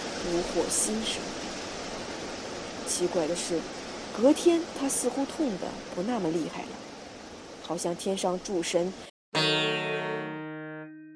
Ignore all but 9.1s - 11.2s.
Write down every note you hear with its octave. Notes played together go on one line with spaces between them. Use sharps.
D#3 F#3 A3